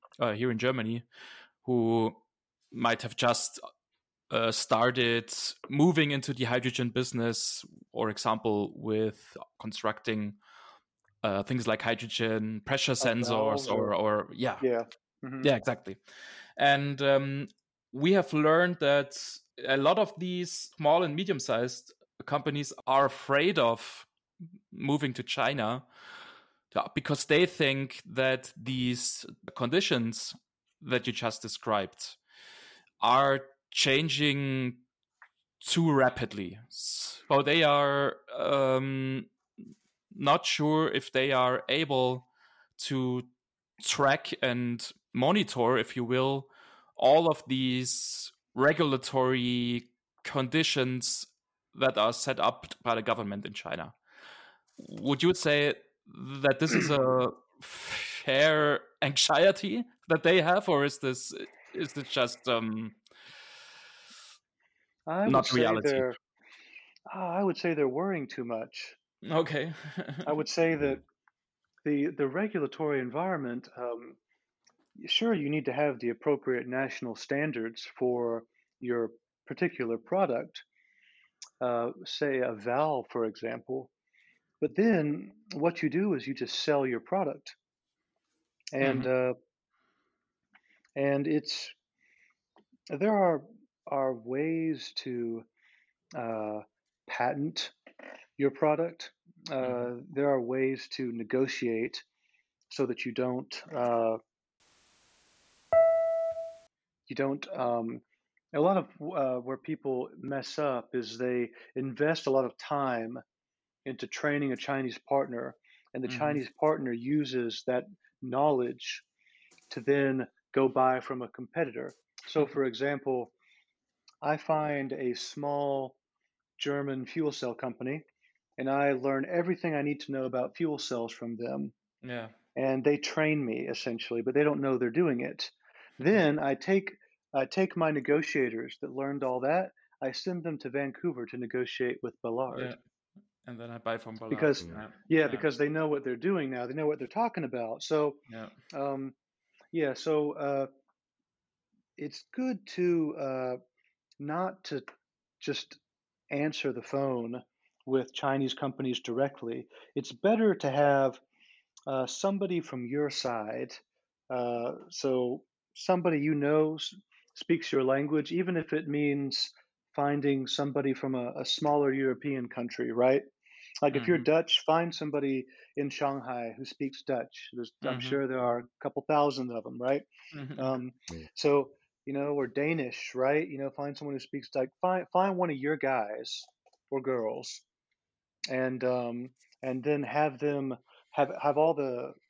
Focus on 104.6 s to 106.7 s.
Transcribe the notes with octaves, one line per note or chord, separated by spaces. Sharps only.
E5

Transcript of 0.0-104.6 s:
uh, here in Germany who might have just uh, started moving into the hydrogen business, for example, with constructing uh, things like hydrogen pressure sensors, or, or yeah, yeah, mm-hmm. yeah, exactly. And um, we have learned that a lot of these small and medium-sized companies are afraid of moving to China because they think that these conditions that you just described are changing too rapidly. So they are um, not sure if they are able to track and monitor, if you will, all of these regulatory conditions that are set up by the government in China. Would you say that this is a fair anxiety that they have, or is this is this just um, I not reality. Uh, I would say they're worrying too much. Okay. I would say that the the regulatory environment. Um, sure, you need to have the appropriate national standards for your particular product. Uh, say a valve, for example. But then what you do is you just sell your product, and mm-hmm. uh, and it's there are are ways to uh, patent your product. Uh, mm-hmm. There are ways to negotiate so that you don't uh,